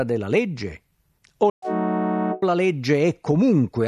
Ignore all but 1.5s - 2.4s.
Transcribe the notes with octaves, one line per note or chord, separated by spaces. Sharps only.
F#3 A3 D#4 F#4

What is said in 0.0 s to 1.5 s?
della legge? O